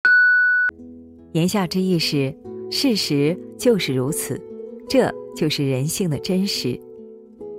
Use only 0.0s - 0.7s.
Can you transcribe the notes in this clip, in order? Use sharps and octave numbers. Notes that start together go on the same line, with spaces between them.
F#6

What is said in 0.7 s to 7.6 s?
言下之意是，事实就是如此，这就是人性的真实。